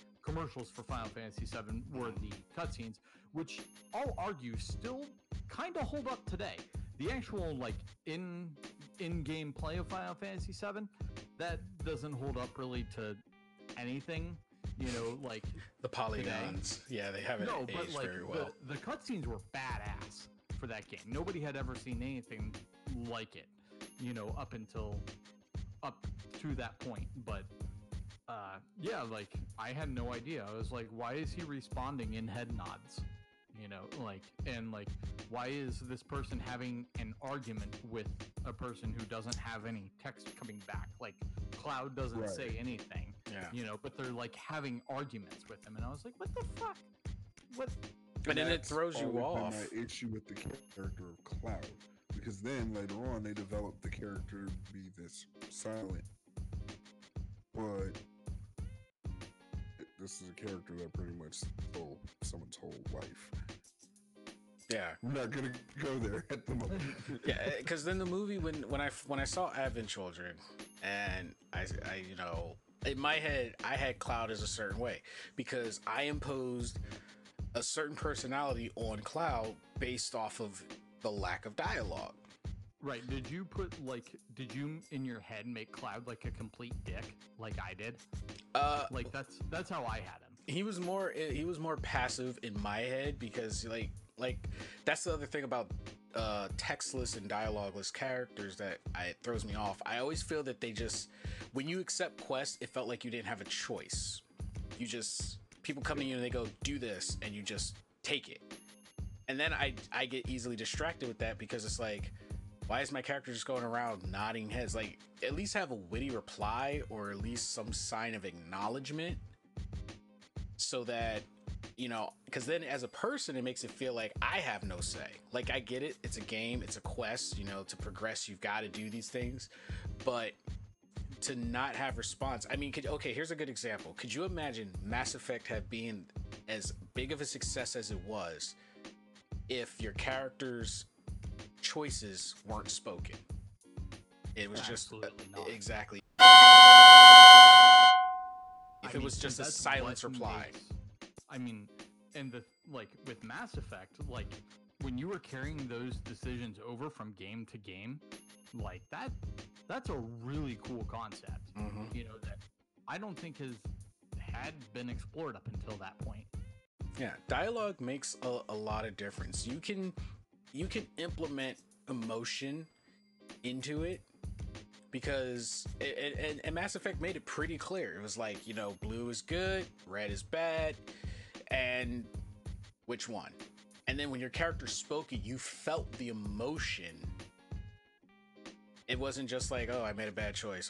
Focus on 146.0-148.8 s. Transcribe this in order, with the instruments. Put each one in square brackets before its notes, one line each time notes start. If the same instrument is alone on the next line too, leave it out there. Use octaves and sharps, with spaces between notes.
[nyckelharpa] F#5 C6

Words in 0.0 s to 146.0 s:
commercials for Final Fantasy VII were the cutscenes, which I'll argue still kind of hold up today. The actual like in in game play of Final Fantasy VII that doesn't hold up really to anything. You know, like the polygons. Yeah, they haven't no, aged but like very well. the, the cutscenes were badass for that game. Nobody had ever seen anything like it, you know, up until up to that point. But uh yeah, like I had no idea. I was like, why is he responding in head nods? You know, like and like why is this person having an argument with a person who doesn't have any text coming back? Like Cloud doesn't Right. say anything Yeah. you know, but they're like having arguments with him, and I was like, what the fuck? What? And then it throws you off. been My issue with the character of Cloud, because then later on they develop the character to be this silent, but this is a character that pretty much stole someone's whole life. Yeah. We're not gonna go there at the moment. yeah because then the movie when when i when i saw advent children and I, I you know in my head i had cloud as a certain way because i imposed a certain personality on cloud based off of the lack of dialogue Right? Did you put like? Did you in your head make Cloud like a complete dick, like I did? uh Like that's that's how I had him. he was more he was more passive in my head because like like that's the other thing about uh textless and dialogueless characters that I it throws me off. I always feel that they just when you accept quests, it felt like you didn't have a choice. You just people come to you and they go do this and you just take it. And then I I get easily distracted with that because it's like why is my character just going around nodding heads? Like at least have a witty reply or at least some sign of acknowledgement so that you know, because then as a person, it makes it feel like I have no say. Like I get it, it's a game, it's a quest, you know, to progress, you've got to do these things, but to not have response. I mean, could, okay, here's a good example. Could you imagine Mass Effect have been as big of a success as it was if your character's choices weren't spoken? It was Absolutely just not. exactly.